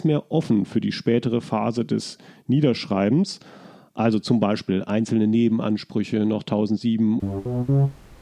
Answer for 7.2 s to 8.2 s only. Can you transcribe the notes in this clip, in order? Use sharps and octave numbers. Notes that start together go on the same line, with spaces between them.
G2
B2
C#3